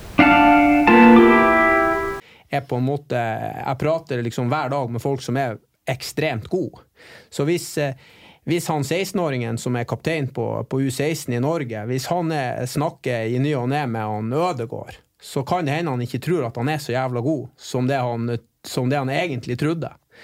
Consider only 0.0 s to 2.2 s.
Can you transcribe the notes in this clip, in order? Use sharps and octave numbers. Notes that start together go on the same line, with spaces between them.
D4 F5 F#5 A5 F6
A#3 B3 F4 A#4 A5
E4 G4 D6